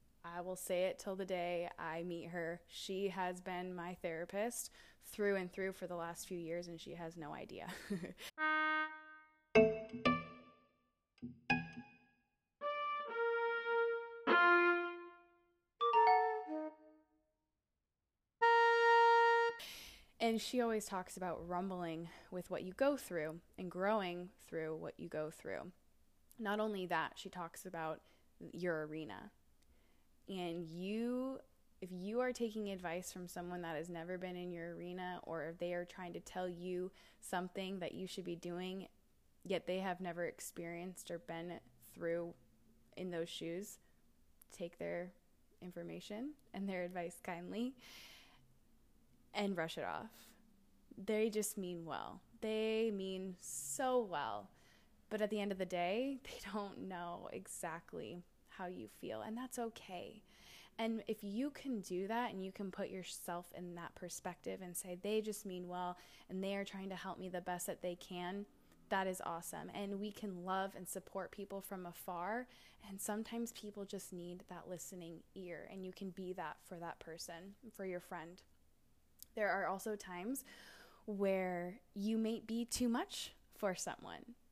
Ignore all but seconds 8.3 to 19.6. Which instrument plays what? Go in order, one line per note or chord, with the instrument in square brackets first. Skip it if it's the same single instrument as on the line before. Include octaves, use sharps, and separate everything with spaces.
[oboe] D#4
[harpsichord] A3
D5
G#5
[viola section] D5
A#4
F4
[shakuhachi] A#4 [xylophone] D6
[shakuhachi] A4 [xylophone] A#5
[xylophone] F#5
[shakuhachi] D#4
[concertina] A#4 A#5